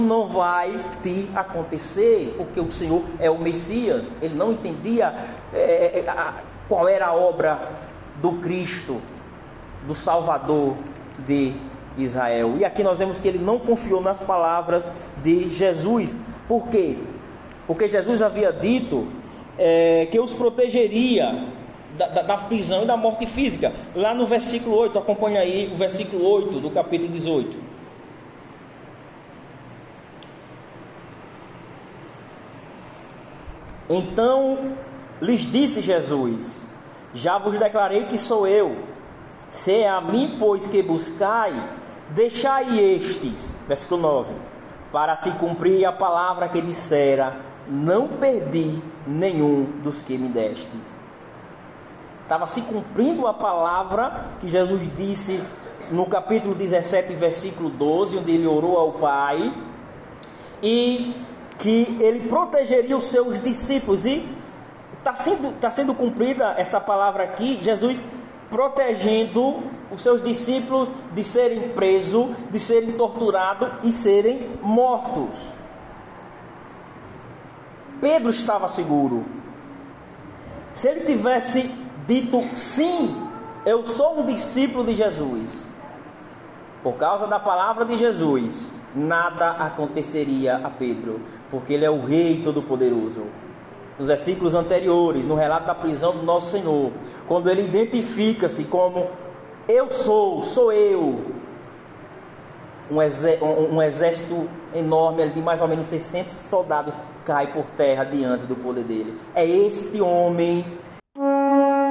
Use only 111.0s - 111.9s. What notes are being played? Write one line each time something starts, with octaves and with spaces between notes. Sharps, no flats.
C#4
C#4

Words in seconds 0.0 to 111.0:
não vai te acontecer, porque o Senhor é o Messias. Ele não entendia é, é a, qual era a obra do Cristo, do Salvador de Israel. E aqui nós vemos que ele não confiou nas palavras de Jesus. Por quê? Porque Jesus havia dito é, que os protegeria da, da, da, prisão e da morte física. Lá no versículo 8, acompanha aí o versículo 8 do capítulo 18. Então lhes disse Jesus: Já vos declarei que sou eu. Se é a mim, pois, que buscai, deixai estes. Versículo 9: Para se cumprir a palavra que dissera: Não perdi nenhum dos que me deste. Estava se cumprindo a palavra que Jesus disse no capítulo 17, versículo 12, onde ele orou ao Pai, e que ele protegeria os seus discípulos. E está sendo, tá sendo cumprida essa palavra aqui, Jesus protegendo os seus discípulos de serem presos, de serem torturados e serem mortos. Pedro estava seguro. Se ele tivesse dito sim, eu sou um discípulo de Jesus, por causa da palavra de Jesus, nada aconteceria a Pedro, porque ele é o Rei Todo-Poderoso. Nos versículos anteriores, no relato da prisão do nosso Senhor, quando ele identifica-se como eu sou, sou eu, um, exército enorme de mais ou menos 600 soldados cai por terra diante do poder dele. É este homem